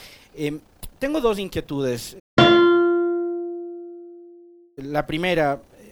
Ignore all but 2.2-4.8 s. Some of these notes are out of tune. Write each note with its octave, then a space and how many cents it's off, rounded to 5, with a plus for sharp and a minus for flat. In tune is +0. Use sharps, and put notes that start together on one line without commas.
F4 -15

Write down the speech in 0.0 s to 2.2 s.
Em, tengo dos inquietudes.